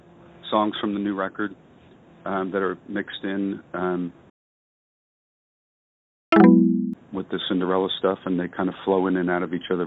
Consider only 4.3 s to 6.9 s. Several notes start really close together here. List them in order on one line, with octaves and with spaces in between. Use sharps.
E4 G#3 F#3 B3